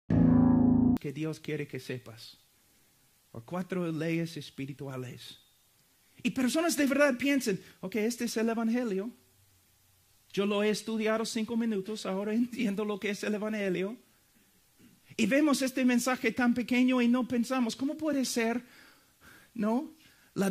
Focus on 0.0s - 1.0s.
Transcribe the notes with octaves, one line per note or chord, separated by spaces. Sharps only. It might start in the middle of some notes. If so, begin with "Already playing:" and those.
A1 E2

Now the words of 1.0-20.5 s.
que Dios quiere que sepas, o cuatro leyes espirituales. Y personas de verdad piensan, ok, este es el Evangelio. Yo lo he estudiado cinco minutos, ahora entiendo lo que es el Evangelio. Y vemos este mensaje tan pequeño y no pensamos, ¿cómo puede ser, no, la